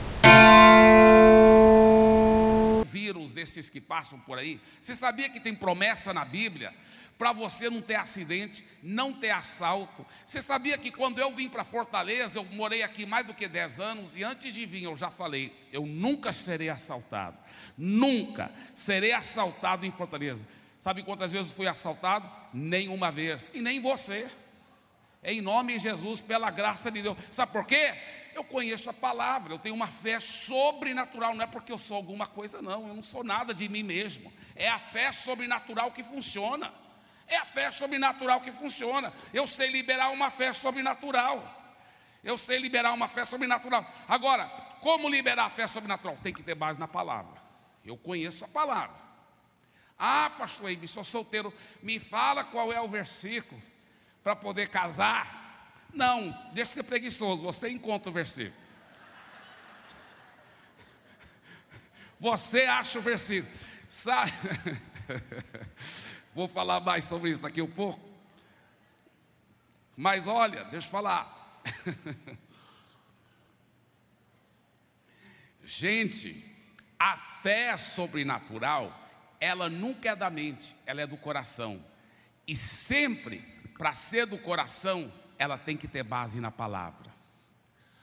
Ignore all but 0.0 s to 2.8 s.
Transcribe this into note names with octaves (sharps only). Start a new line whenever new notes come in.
A3 F4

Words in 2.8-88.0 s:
vírus desses que passam por aí? Você sabia que tem promessa na Bíblia para você não ter acidente, não ter assalto? Você sabia que quando eu vim para Fortaleza, eu morei aqui mais do que 10 anos, e antes de vir eu já falei: eu nunca serei assaltado, nunca serei assaltado em Fortaleza. Sabe quantas vezes fui assaltado? Nenhuma vez. E nem você. Em nome de Jesus, pela graça de Deus. Sabe por quê? Eu conheço a palavra, eu tenho uma fé sobrenatural, não é porque eu sou alguma coisa, não, eu não sou nada de mim mesmo. É a fé sobrenatural que funciona. É a fé sobrenatural que funciona. Eu sei liberar uma fé sobrenatural. Eu sei liberar uma fé sobrenatural. Agora, como liberar a fé sobrenatural? Tem que ter base na palavra. Eu conheço a palavra. Ah, pastor Eibe, sou solteiro, me fala qual é o versículo para poder casar. Não, deixa de ser preguiçoso, você encontra o versículo. Você acha o versículo. Sabe? Vou falar mais sobre isso daqui um pouco. Mas olha, deixa eu falar. Gente, a fé sobrenatural ela nunca é da mente, ela é do coração. E sempre, para ser do coração, ela tem que ter base na palavra.